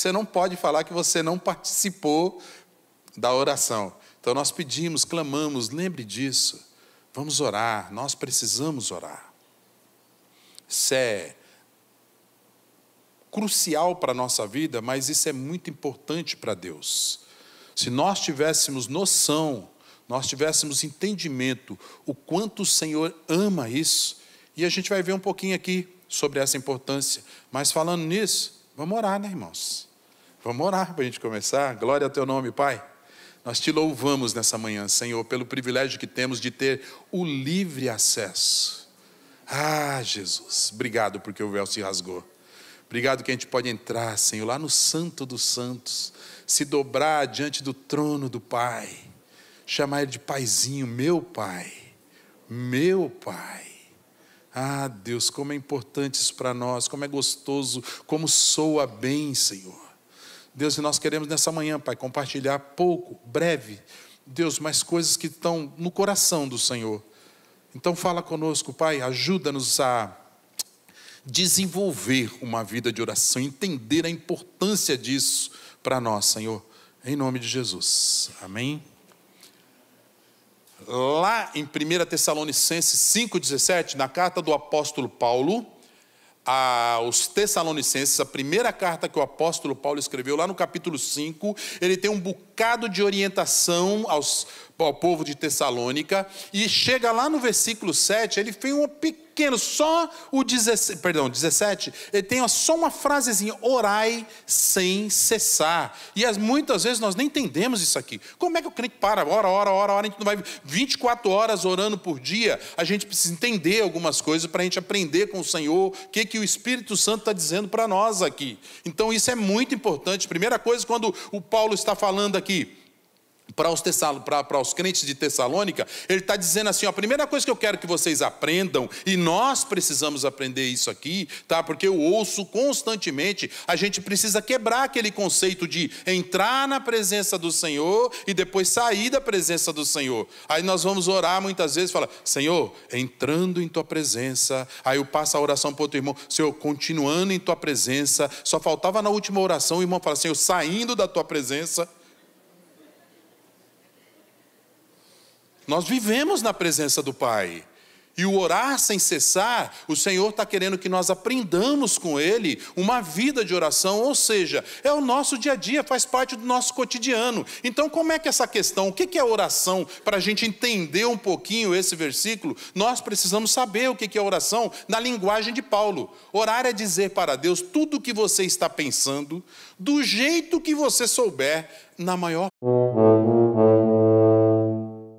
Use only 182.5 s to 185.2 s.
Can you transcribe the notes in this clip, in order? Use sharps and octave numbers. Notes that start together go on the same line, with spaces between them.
B2
A2
A#2
A2
A2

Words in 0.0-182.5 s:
você não pode falar que você não participou da oração. Então nós pedimos, clamamos, lembre disso. Vamos orar, nós precisamos orar. Isso crucial para a nossa vida, mas isso é muito importante para Deus. Se nós tivéssemos noção, nós tivéssemos entendimento o quanto o Senhor ama isso, e a gente vai ver um pouquinho aqui sobre essa importância. Mas falando nisso, vamos orar, né, irmãos? Vamos orar para a gente começar. Glória ao teu nome, Pai. Nós te louvamos nessa manhã, Senhor, pelo privilégio que temos de ter o livre acesso. Ah, Jesus, obrigado porque o véu se rasgou. Obrigado que a gente pode entrar, Senhor, lá no Santo dos Santos, se dobrar diante do trono do Pai, chamar Ele de Paizinho, meu Pai, meu Pai. Ah, Deus, como é importante isso para nós, como é gostoso, como soa bem, Senhor. Deus, e nós queremos nessa manhã, Pai, compartilhar pouco, breve, Deus, mais coisas que estão no coração do Senhor. Então fala conosco, Pai, ajuda-nos a desenvolver uma vida de oração, entender a importância disso para nós, Senhor, em nome de Jesus. Amém. Lá em 1 Tessalonicenses 5,17, na carta do apóstolo Paulo, aos Tessalonicenses, a primeira carta que o apóstolo Paulo escreveu, lá no capítulo 5, ele tem um bocado de orientação aos, ao povo de Tessalônica, e chega lá no versículo 7, ele fez um pequeno, só o 17, perdão, 17, ele tem só uma frasezinha, orai sem cessar. E as, muitas vezes nós nem entendemos isso aqui. Como é que o crente para, ora, ora, ora, ora, a gente não vai 24 horas orando por dia, a gente precisa entender algumas coisas para a gente aprender com o Senhor, o que, que o Espírito Santo está dizendo para nós aqui. Então isso é muito importante. Primeira coisa, quando o Paulo está falando aqui, para os, para, para os crentes de Tessalônica, ele está dizendo assim: ó, a primeira coisa que eu quero que vocês aprendam, e nós precisamos aprender isso aqui, tá? Porque eu ouço constantemente, a gente precisa quebrar aquele conceito de entrar na presença do Senhor e depois sair da presença do Senhor. Aí nós vamos orar muitas vezes falar: Senhor, entrando em tua presença. Aí eu passo a oração para outro irmão: Senhor, continuando em tua presença. Só faltava na última oração o irmão fala: Senhor, saindo da tua presença. Nós vivemos na presença do Pai. E o orar sem cessar, o Senhor está querendo que nós aprendamos com Ele uma vida de oração, ou seja, é o nosso dia a dia, faz parte do nosso cotidiano. Então, como é que essa questão, o que é oração, para a gente entender um pouquinho esse versículo, nós precisamos saber o que é oração na linguagem de Paulo. Orar é dizer para Deus tudo o que você está pensando, do jeito que você souber, na maior